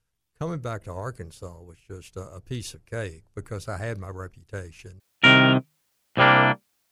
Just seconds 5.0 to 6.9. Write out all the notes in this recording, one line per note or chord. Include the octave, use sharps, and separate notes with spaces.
C2 C3 D#3 A#4
C2 C3 G3 A#3 D4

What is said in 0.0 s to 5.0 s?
Coming back to Arkansas was just a, a piece of cake because I had my reputation.